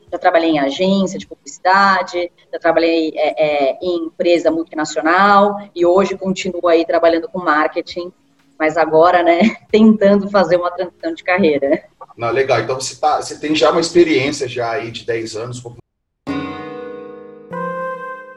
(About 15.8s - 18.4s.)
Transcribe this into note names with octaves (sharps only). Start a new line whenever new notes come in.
F#2 D3 D#3 G#3 B3 C#4
F3 B4 C5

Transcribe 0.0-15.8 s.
Já trabalhei em agência de publicidade, já trabalhei é, é, em empresa multinacional e hoje continuo aí trabalhando com marketing, mas agora, né, tentando fazer uma transição de carreira. Não, legal. Então você, tá, você tem já uma experiência já aí de 10 anos, um pouco